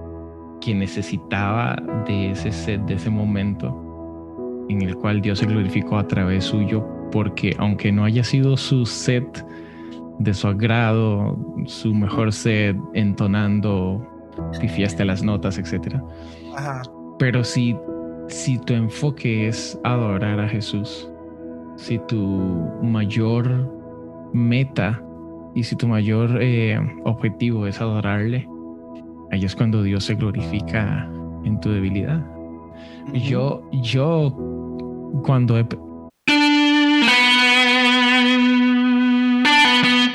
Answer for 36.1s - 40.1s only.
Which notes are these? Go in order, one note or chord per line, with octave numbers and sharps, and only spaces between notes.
D4
A#3
B3
D4
B3
B3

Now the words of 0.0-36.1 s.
que necesitaba de ese set, de ese momento en el cual Dios se glorificó a través suyo, porque aunque no haya sido su set de su agrado, su mejor set entonando, fiesta las notas, etc. Pero si, si tu enfoque es adorar a Jesús, si tu mayor meta y si tu mayor eh, objetivo es adorarle, ahí es cuando Dios se glorifica en tu debilidad. Yo, yo, cuando